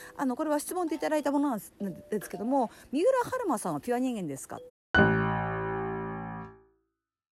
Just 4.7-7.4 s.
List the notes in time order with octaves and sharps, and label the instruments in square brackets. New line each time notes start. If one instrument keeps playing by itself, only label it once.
[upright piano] A1 F#6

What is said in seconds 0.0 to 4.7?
あのこれは質問でいただいたものなんですけども三浦春馬さんはピュア人間ですか？